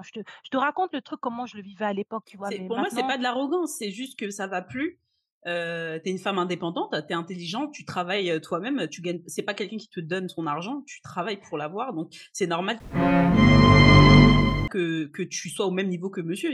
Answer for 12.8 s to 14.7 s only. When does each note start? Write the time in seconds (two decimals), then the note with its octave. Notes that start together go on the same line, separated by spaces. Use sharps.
12.94 C#3 F3
13.35 G1 A2 C6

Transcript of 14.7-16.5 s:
que que tu sois au même niveau que Monsieur.